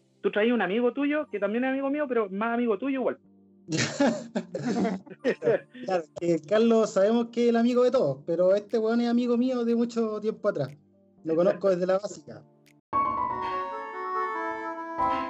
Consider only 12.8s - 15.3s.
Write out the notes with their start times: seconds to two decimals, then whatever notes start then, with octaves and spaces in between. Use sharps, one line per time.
12.93 C#6
13.05 C6
13.17 B5
13.30 F#4 A#5
13.51 C#5
13.72 A4
13.93 F#4
14.14 A4
14.35 E4
14.56 E4
14.77 E4
14.98 C4 B5